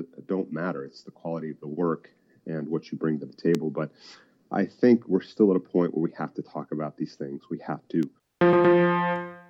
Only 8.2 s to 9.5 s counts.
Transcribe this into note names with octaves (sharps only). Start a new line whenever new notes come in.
F3
F3
F3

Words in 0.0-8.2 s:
don't matter. It's the quality of the work and what you bring to the table. But I think we're still at a point where we have to talk about these things. We have to